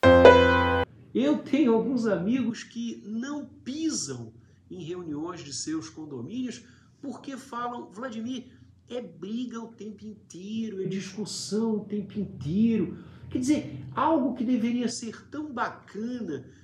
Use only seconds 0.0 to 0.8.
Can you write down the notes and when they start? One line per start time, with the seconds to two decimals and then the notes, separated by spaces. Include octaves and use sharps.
0.03 F2 C5
0.25 B4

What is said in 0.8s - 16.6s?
Eu tenho alguns amigos que não pisam em reuniões de seus condomínios porque falam, Vladimir, é briga o tempo inteiro, é discussão o tempo inteiro. Quer dizer, algo que deveria ser tão bacana